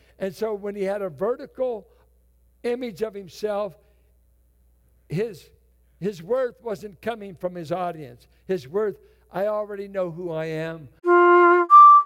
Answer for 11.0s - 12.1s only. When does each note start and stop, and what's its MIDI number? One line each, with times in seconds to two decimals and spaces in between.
11.04 11.60 65
11.70 11.96 86